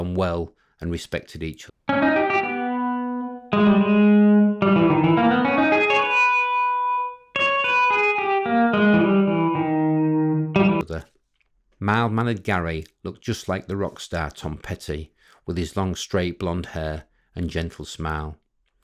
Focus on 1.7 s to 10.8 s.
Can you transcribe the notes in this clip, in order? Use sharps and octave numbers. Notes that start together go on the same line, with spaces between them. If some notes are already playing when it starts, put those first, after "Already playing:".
C#4
D#4
G4
G4
B3
G#3
G3
G#3
G3
E3
D#3
E3
A#3
B3
C#4
D#4
G#4
C#5
B4
C#5
B4
G#4
G4
A#3
G#3
E3
G3
E3
D#3
G3
E3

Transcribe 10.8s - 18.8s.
other. Mild mannered Gary looked just like the rock star Tom Petty, with his long straight blonde hair and gentle smile.